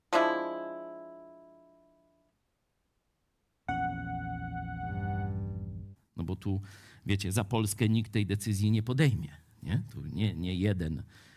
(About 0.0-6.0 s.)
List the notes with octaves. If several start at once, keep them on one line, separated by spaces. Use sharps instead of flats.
F3 G#3 D4 E4
A#1 E2 C#4 F#5
G2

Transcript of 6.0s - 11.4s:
No bo tu, wiecie, za Polskę nikt tej decyzji nie podejmie. Nie? Tu nie, nie jeden,